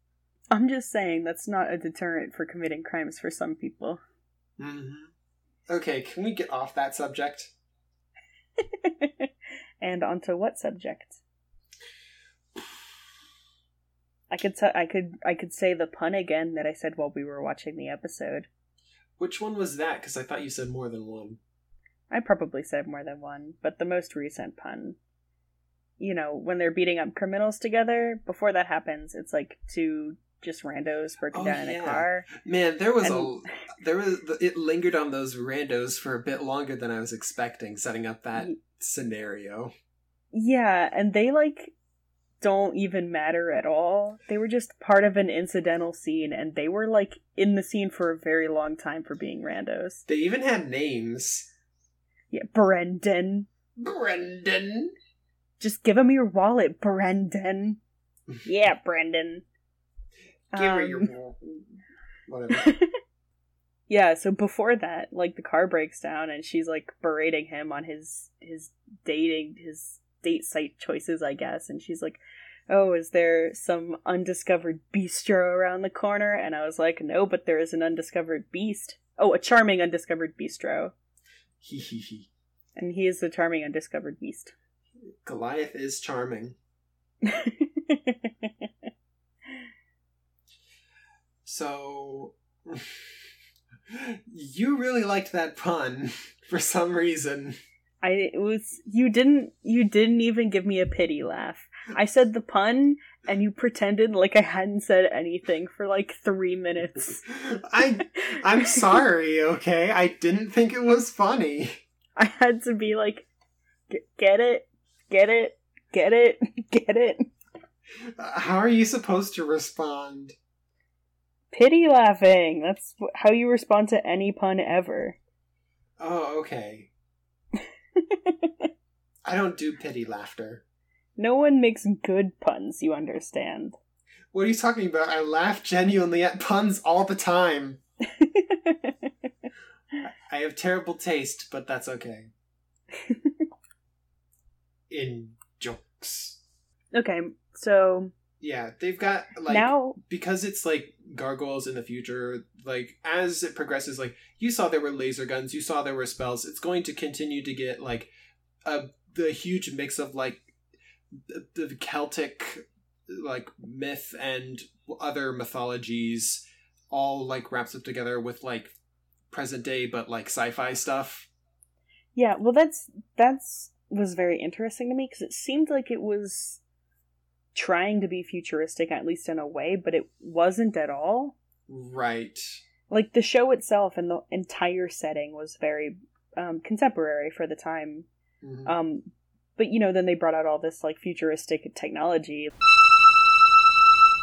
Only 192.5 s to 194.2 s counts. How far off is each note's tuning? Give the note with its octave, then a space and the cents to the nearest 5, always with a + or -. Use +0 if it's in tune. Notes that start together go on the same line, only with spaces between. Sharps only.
E6 +10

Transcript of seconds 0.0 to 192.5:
I'm just saying that's not a deterrent for committing crimes for some people. hmm Okay, can we get off that subject? and onto what subject? I could t- I could I could say the pun again that I said while we were watching the episode. Which one was that? Because I thought you said more than one. I probably said more than one, but the most recent pun. You know, when they're beating up criminals together, before that happens, it's like two just randos broken Oh, down in a car. Man, there was And- a there was it lingered on those randos for a bit longer than I was expecting, setting up that Ye- scenario. Yeah, and they like don't even matter at all. They were just part of an incidental scene and they were like in the scene for a very long time for being randos. They even had names. Yeah, Brendan. Brendan. Just give him your wallet, Brendan. yeah, Brendan. Give her Um, your whatever. yeah, so before that, like the car breaks down and she's like berating him on his his dating his date site choices, I guess, and she's like, "Oh, is there some undiscovered bistro around the corner?" And I was like, "No, but there is an undiscovered beast. Oh, a charming undiscovered bistro." Hee hee hee. And he is the charming undiscovered beast. Goliath is charming. So you really liked that pun for some reason. I it was you didn't you didn't even give me a pity laugh. I said the pun and you pretended like I hadn't said anything for like 3 minutes. I I'm sorry, okay? I didn't think it was funny. I had to be like get it? Get it? Get it? Get it? How are you supposed to respond? Pity laughing. That's how you respond to any pun ever. Oh, okay. I don't do pity laughter. No one makes good puns, you understand. What are you talking about? I laugh genuinely at puns all the time. I have terrible taste, but that's okay. In jokes. okay, so Yeah, they've got like now because it's like gargoyles in the future, like as it progresses, like you saw there were laser guns, you saw there were spells, it's going to continue to get like a the huge mix of like the, the Celtic like myth and other mythologies all like wraps up together with like present day but like sci-fi stuff. Yeah, well, that's that's was very interesting to me because it seemed like it was trying to be futuristic, at least in a way, but it wasn't at all. Right. Like the show itself and the entire setting was very um, contemporary for the time. Mhm. Um, but you know, then they brought out all this like futuristic technology.